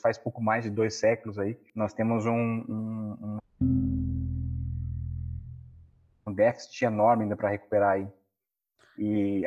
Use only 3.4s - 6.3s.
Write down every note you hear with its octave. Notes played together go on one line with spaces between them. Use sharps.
E1 C4